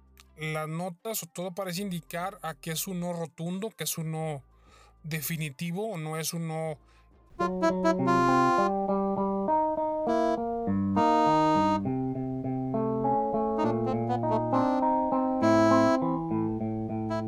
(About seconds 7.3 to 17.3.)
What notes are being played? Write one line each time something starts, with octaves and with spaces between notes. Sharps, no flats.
F#3 F4
E4
F#3
E4
C3
F4
C4
G3
G3
G3
D#4
D#4
A#3 E4
A#3
G2
A#3 D#4
D#3
G2
C3
C3
C3
A3
C#4
A3
D#4
A#2 D4
C4
A#2
B3
D#4
A3
C4 D4
D#4
C4
A2 E4
C4
E3
A2
A2
A2
E4